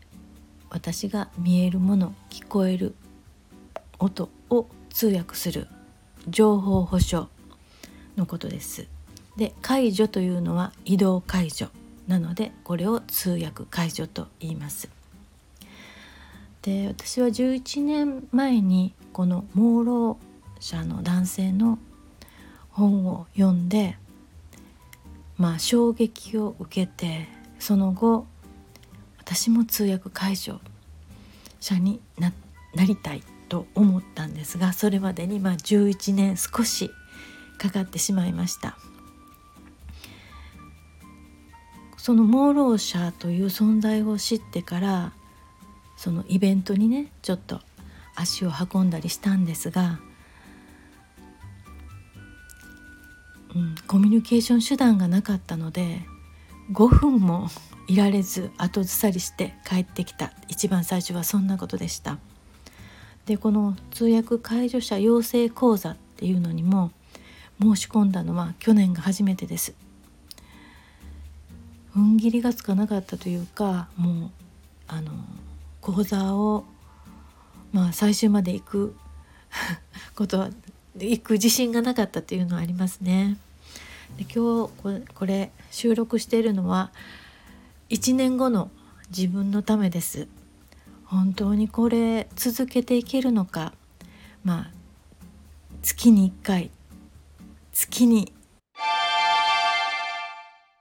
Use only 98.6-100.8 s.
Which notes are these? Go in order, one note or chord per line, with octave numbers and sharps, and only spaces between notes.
F5 G5 A5 D6 C7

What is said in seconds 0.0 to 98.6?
私が見えるもの聞こえる音を通訳する情報保障のことです。で解除というのは移動解除なのでこれを通訳解除と言います。で私は11年前にこの盲ろう者の男性の 本を読んでまあ衝撃を受けてその後私も通訳解消者にな りたいと思ったんですがそれまでにまあ11年少し かかってしまいました。その盲ろう者という存在を知ってからそのイベントにねちょっと足を運んだりしたんですが、うん、コミュニケーション手段がなかったので 5分も いられず後ずさりして帰ってきた。一番最初はそんなことでした。でこの通訳介助者養成講座っていうのにも申し込んだのは去年が初めてです踏ん切りがつかなかったというかもうあの講座をまあ最終まで行くことは行く自信がなかったというのはありますね。で今日これ収録しているのは 1年後の 自分のためです本当にこれ続けていけるのか。まあ 月に1回 月に